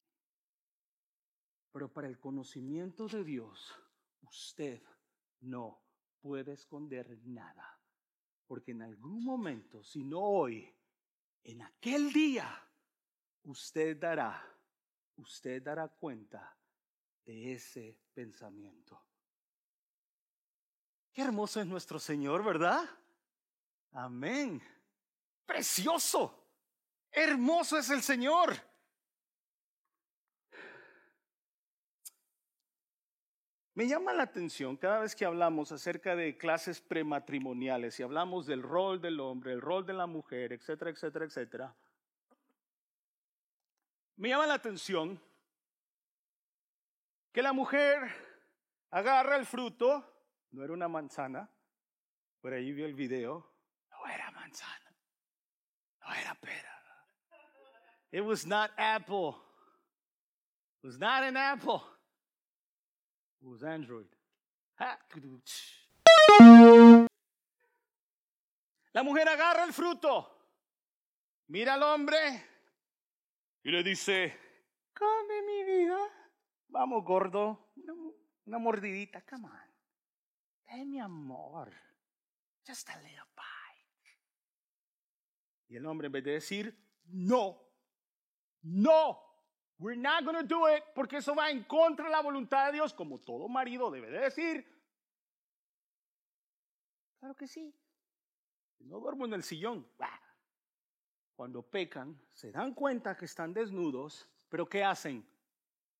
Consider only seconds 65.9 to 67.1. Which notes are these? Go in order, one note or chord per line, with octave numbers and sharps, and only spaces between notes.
E5
D#5
G#4
A#3